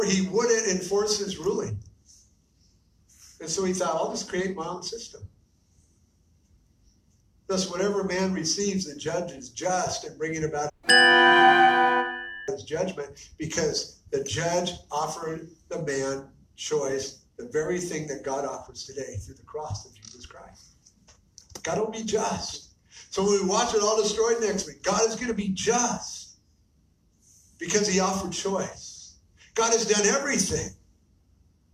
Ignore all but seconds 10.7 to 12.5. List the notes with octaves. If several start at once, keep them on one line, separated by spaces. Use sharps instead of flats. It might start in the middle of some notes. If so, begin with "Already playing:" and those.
B3 F4 B4 G5 G#6 A6 F#7